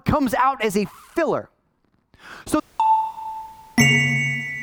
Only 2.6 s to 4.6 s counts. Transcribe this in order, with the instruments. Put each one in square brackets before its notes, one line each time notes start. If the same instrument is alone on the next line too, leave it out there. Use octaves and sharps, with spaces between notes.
[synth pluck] A5
[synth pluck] C#3 A#3 [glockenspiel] B6 C#7 F7